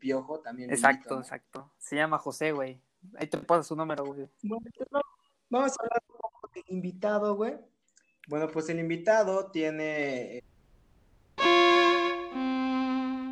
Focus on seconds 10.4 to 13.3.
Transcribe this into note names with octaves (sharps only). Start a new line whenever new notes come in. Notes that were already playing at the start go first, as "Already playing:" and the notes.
F4 C#5
C4